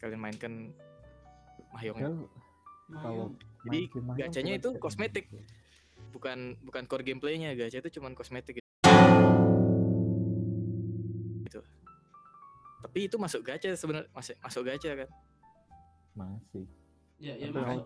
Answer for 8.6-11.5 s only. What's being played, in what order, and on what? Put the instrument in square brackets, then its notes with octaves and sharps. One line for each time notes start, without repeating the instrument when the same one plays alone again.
[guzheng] F2 A2 F#3 D4 D#5 B5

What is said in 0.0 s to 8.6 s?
kalian mainkan Mahjongnya. Mahjong. kalau Jadi, gacanya itu kosmetik. Bukan bukan core gameplaynya gacha itu cuman kosmetik